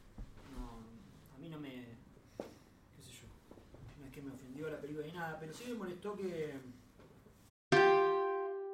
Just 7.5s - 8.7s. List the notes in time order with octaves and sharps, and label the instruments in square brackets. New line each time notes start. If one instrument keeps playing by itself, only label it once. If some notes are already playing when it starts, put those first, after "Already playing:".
[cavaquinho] F4 G5 [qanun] G4